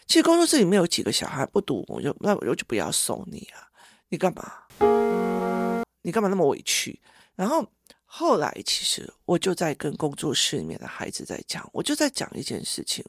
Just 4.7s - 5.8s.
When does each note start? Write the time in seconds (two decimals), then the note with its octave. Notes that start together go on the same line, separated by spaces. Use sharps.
4.81 A#3 G#4
5.11 F#3
5.40 A#3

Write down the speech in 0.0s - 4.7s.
其实工作室里面有几个小孩不读，我就那我就不要送你啊，你干嘛？